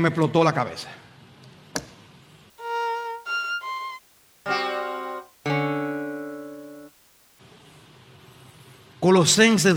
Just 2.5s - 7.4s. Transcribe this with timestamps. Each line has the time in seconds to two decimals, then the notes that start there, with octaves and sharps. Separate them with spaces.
2.62 A#4
3.27 F6
3.62 C6
4.46 G3 C4 F#4
5.46 D3 C#4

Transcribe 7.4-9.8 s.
Colosenses